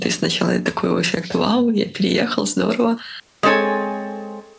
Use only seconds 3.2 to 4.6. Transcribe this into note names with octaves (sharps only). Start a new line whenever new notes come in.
G#3 C4 A4 C#5 G#5